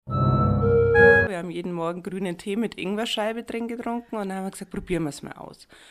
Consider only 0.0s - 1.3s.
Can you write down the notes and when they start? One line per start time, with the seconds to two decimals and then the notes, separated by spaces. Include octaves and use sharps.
0.10 G1 C2 G#2 E6
0.60 A#4
0.95 E2 F#3 G#5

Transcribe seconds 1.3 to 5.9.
Wir haben jeden Morgen grünen Tee mit Ingwerscheibe drin getrunken und dann haben wir gesagt, probieren wir es mal aus.